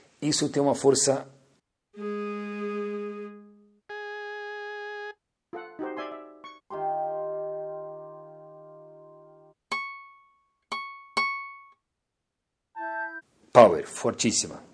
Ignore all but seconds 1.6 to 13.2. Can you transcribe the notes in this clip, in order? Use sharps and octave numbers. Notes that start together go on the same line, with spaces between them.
G#3 G#4
G#4
F4 A4 F#5
D#4 F#4 G4 C5
D5 E5 G#5 C6
E5
C#6
D#3 F4 G4 C6
C#6
C#6
C#6
E4 A5 G6